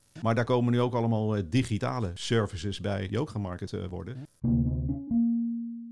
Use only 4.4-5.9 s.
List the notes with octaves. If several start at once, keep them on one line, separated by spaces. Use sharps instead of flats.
D2 C3 A#3
B3
C#4
A#3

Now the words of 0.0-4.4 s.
Maar daar komen nu ook allemaal digitale services bij die ook gemarket worden.